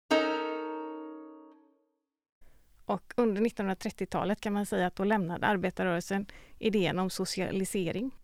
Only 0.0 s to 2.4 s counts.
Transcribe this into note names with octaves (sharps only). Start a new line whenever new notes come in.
C#4 D#4 A4 A#4